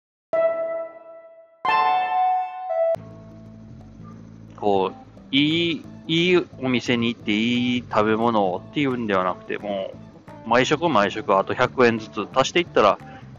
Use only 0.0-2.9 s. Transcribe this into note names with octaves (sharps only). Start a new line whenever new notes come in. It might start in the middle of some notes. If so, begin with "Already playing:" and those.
E5
F#5 A5 C6
E5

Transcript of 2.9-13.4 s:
こう、いい、いいお店に行っていい食べ物っていうんではなくて、も う、毎食毎食あと100円ずつ足していったら、